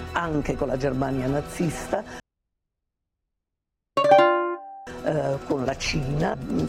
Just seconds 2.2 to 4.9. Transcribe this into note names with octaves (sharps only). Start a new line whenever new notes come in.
C#5
D5
G5
F4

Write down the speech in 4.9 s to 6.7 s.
eh, con la Cina.